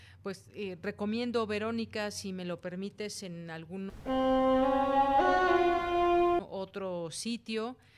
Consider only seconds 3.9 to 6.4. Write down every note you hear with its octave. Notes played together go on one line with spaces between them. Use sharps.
C4
C#4
F#4
F4
F4